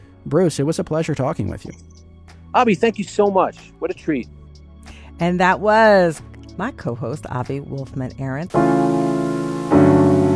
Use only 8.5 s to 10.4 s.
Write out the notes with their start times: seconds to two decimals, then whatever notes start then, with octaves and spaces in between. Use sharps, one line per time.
8.54 C#3 E3 A3 C#4 F4
9.71 G2 D3 F#3 A3 C#4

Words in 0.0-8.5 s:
Bruce, it was a pleasure talking with you. Avi, thank you so much. What a treat. And that was my co host, Avi Wolfman Arent.